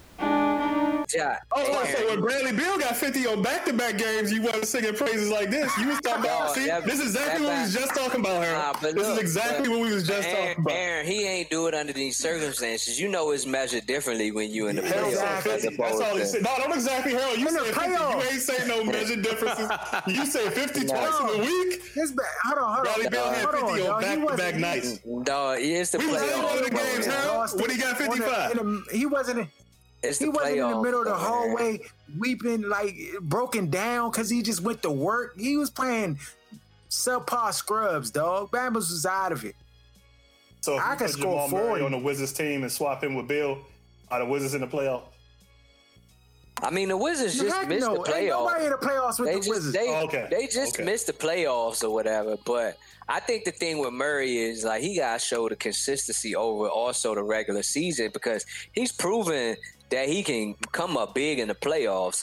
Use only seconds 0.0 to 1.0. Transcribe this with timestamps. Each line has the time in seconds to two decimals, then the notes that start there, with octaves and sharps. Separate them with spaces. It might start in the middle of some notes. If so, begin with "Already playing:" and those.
0.19 G#3 D4
0.59 D4 D#4